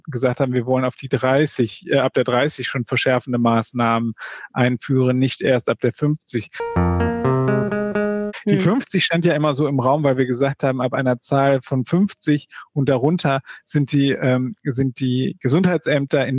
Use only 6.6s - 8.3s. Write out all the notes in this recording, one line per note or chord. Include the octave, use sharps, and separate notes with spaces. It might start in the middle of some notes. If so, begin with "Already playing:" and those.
Already playing: A#4
F2
A#3
C3
G#3
G#3
G#3